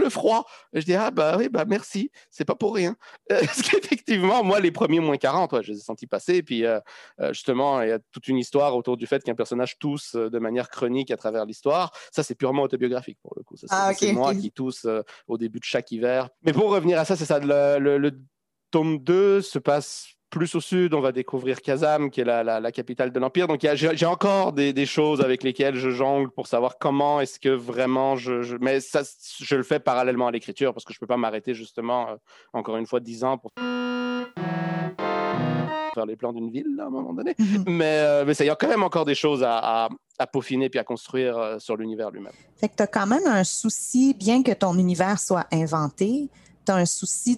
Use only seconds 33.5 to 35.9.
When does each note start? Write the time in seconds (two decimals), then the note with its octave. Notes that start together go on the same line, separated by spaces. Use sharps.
33.57 B3 F6
34.37 E3 F#3
34.99 G3 D#4 F4 A4 C5
35.33 B2 D#3 F3
35.67 D#4 A#5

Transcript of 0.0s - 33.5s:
le froid. je dis, ah, bah oui, bah merci. C'est pas pour rien. Euh, parce qu'effectivement, moi, les premiers moins 40, ouais, je les ai sentis passer. Et puis, euh, euh, justement, il y a toute une histoire autour du fait qu'un personnage tousse de manière chronique à travers l'histoire. Ça, c'est purement autobiographique pour le coup. Ah, c'est moi qui tousse au début de chaque hiver. Mais pour revenir à ça, c'est ça. Le, le tome 2 se passe plus au sud, on va découvrir Kazam, qui est la, la, la capitale de l'Empire. Donc, j'ai encore des, des, choses avec lesquelles je jongle pour savoir comment est-ce que vraiment je, je, Mais ça, je le fais parallèlement à l'écriture parce que je peux pas m'arrêter justement, euh, encore une fois, dix ans pour